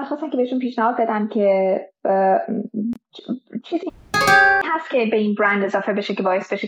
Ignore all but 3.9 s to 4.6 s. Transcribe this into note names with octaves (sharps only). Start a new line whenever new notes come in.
G#4
C#5
G4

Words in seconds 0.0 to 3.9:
خواستم که بهشون پیشنهاد بدم که چیزی